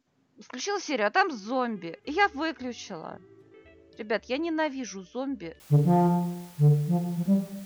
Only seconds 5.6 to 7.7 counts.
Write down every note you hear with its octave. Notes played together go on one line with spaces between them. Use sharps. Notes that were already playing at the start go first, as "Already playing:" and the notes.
D3
F3
D3
F3
F3
G3